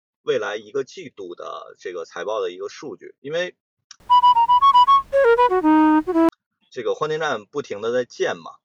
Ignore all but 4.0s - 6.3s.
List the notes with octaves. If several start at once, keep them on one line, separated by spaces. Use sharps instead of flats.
B5
B5
A#5
B5
C#6
B5
C#6
C#5
A#4
B4
F#4
D#4
F#4
E4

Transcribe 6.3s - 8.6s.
这个换电站不停的在建嘛。